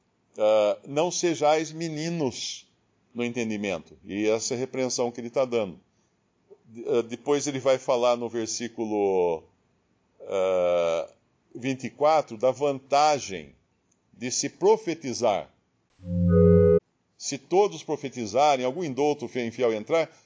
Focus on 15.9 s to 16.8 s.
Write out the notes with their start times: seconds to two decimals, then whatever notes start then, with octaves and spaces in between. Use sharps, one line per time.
16.01 F#2 F3
16.30 G#4 B4